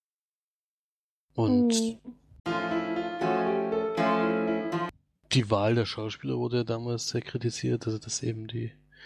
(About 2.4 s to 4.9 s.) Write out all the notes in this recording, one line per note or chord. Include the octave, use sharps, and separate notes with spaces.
F3 A3 C#4 F4
E4
F4
F3 A3 C#4 F#4
G4
A4
F3 A3 C#4
E4
E4
F3 F4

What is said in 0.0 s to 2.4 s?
Und mhm.